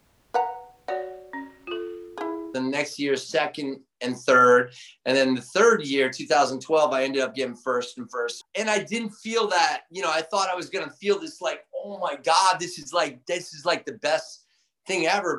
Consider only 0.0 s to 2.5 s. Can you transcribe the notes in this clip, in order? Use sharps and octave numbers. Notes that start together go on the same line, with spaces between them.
B4 F#5 A#5
F#4 C#5 D5 F#5
C#4
F4 A4
E4 G#4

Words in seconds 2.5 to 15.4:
And next year, second and third. And then the third year, 2012, I ended up getting first and first. And I didn't feel that, you know, I thought I was going to feel this like, oh my God, this is like, this is like the best thing ever.